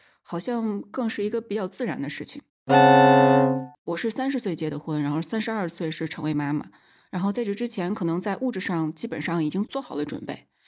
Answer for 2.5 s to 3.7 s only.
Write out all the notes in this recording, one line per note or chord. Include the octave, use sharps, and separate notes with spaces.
C#3 C4 F#5 A5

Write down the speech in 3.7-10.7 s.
我是三十岁结的婚，然后三十二岁是成为妈妈，然后在这之前，可能在物质上基本上已经做好了准备。